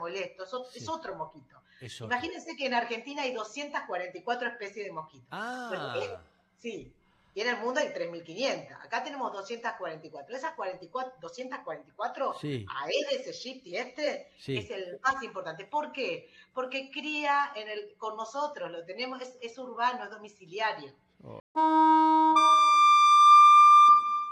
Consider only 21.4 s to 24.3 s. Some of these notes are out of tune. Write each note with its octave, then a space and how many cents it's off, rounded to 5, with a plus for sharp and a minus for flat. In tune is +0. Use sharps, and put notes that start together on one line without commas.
D#4 +25
D6 +20